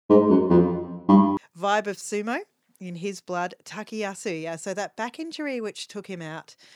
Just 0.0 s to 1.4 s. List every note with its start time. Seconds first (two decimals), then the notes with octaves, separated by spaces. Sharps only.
0.10 G#2
0.30 F#2
0.50 F2
1.09 G2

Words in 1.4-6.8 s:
vibe of sumo in his blood. Takayasu, yeah. So that back injury, which took him out,